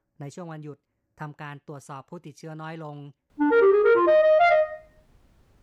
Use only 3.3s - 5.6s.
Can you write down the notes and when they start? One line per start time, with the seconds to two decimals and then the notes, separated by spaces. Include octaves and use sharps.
3.40 D4
3.51 A#4
3.61 G4
3.72 G#4
3.84 A#4
3.95 F4
4.07 D#5
4.23 D#5
4.40 F5
4.51 D#5